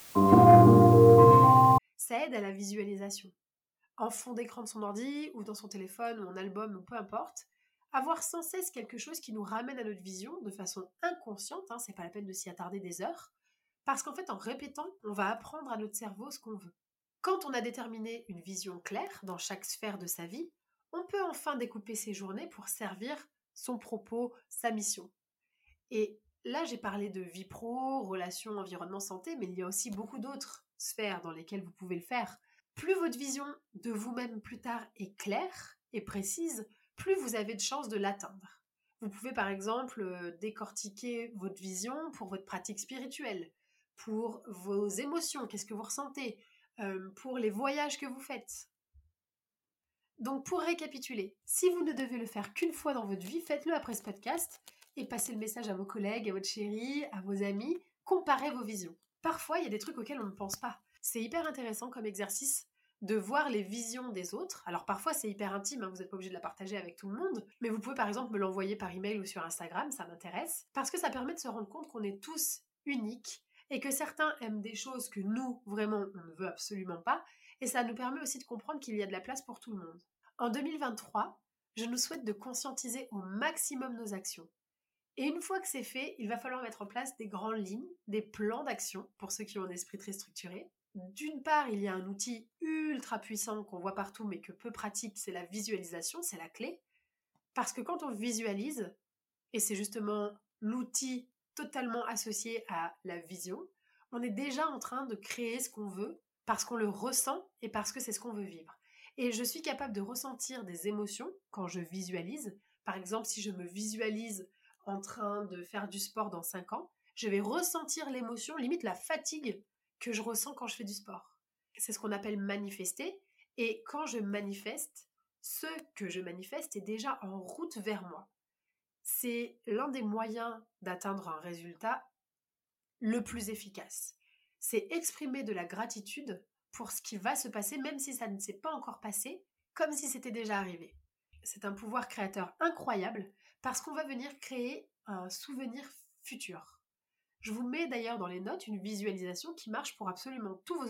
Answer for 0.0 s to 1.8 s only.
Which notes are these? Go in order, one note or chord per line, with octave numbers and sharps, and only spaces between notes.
G2 C6
A#2
F5
G2
A#2 A#4
A#4
C3 C6
G5